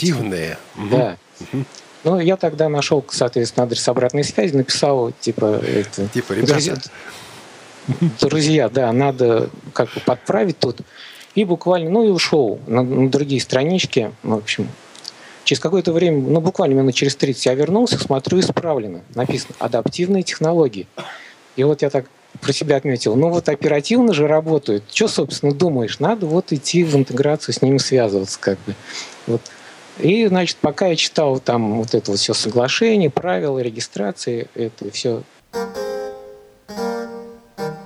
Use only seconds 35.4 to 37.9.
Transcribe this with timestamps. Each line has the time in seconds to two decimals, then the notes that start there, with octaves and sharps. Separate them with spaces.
35.54 G3 A#3
35.75 G#3 C4
36.69 G#3
36.77 G3 A#3
37.58 D#3 G3